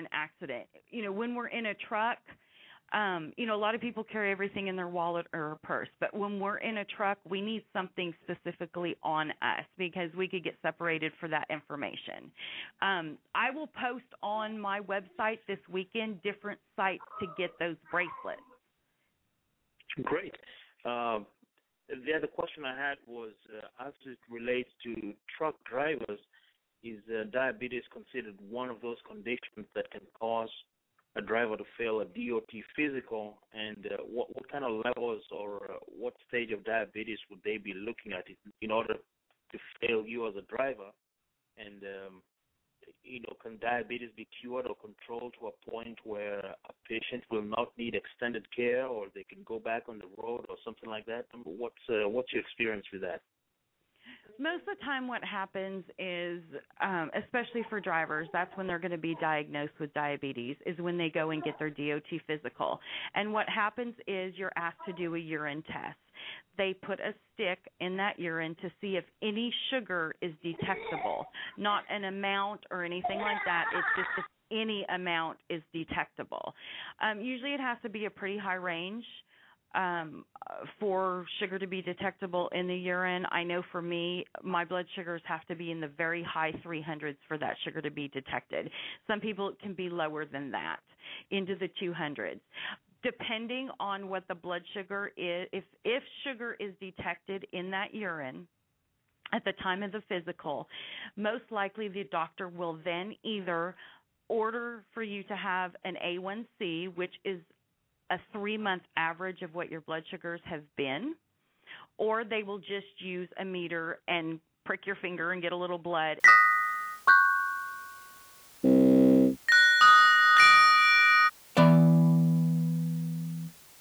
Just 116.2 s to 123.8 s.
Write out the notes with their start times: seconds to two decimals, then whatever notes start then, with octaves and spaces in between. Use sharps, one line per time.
116.24 D#6 F#6 A#6 B6
117.07 C#6 F#6 G6
118.64 C2
119.49 F#6 A#6
119.81 D#6 F#6
120.37 F#6 A#6 D7
121.57 E3 B3 D5 E5